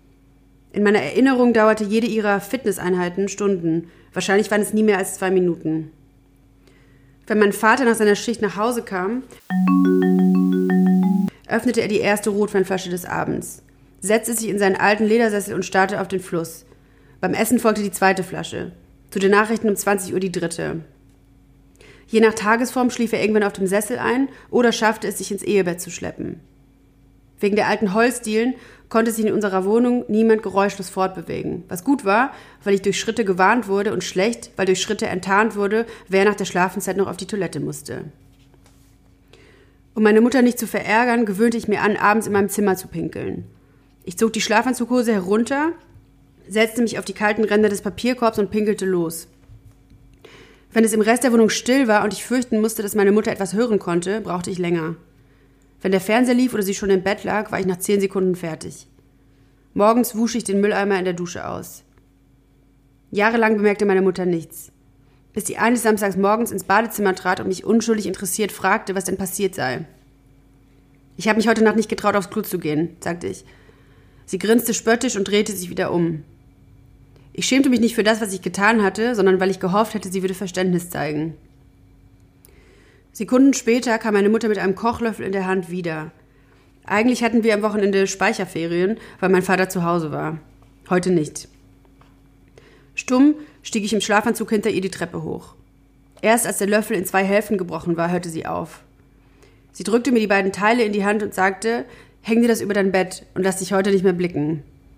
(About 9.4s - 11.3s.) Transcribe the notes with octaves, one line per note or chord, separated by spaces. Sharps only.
F#3
C#4
F#4
F#3
F#3
C#4
F#4
F#3
F#3
G#3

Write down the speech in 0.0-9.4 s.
In meiner Erinnerung dauerte jede ihrer Fitnesseinheiten Stunden. Wahrscheinlich waren es nie mehr als zwei Minuten. Wenn mein Vater nach seiner Schicht nach Hause kam,